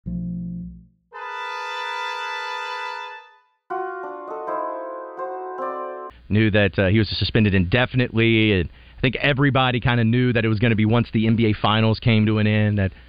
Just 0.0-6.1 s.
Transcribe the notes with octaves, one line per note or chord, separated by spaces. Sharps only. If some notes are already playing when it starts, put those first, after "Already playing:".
B1 F3 A3
G#4 A#4 B4 A5 B5
F4 F#4
D4
A4 D#5
D#4 E4 C5
F#4 C5
C4 D5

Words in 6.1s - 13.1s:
knew that uh, he was suspended indefinitely. And I think everybody kind of knew that it was going to be once the NBA Finals came to an end that